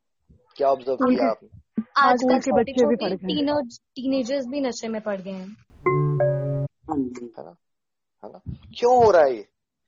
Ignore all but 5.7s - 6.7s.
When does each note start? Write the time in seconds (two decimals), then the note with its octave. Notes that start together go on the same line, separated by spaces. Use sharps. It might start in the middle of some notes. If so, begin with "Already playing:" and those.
5.86 D3 F#4
6.20 C#3 D5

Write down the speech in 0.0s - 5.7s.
क्या ऑब्ज़र्व किया आपने? आजकल के बच्चे भी टीनेजर्स भी नशे में पड़ गए हैं।